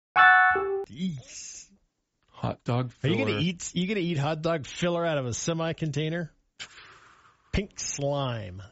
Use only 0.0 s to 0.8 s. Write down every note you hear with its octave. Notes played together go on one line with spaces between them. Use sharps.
F#5 G#5 C#6 E6 F#6 A6
G4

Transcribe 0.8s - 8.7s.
Eesh. Hot dog Are filler. you gonna eat? You gonna eat hot dog filler out of a semi container? Pink slime.